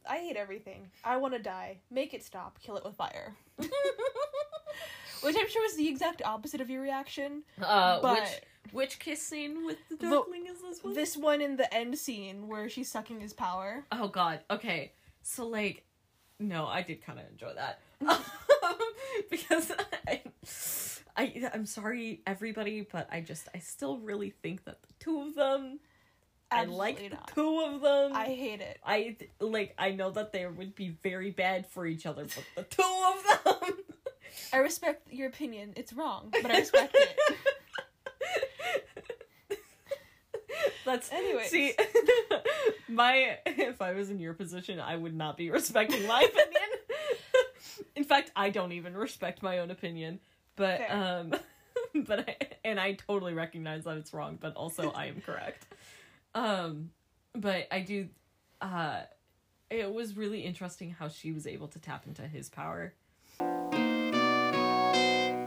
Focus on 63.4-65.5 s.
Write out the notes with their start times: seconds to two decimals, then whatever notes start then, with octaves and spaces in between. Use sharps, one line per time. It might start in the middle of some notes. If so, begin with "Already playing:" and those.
Already playing: F3 B3 D4
63.72 A#3 D#4 C5
64.12 B2 D5
64.53 F#3 B3 D#4 C#5
64.93 B2 C5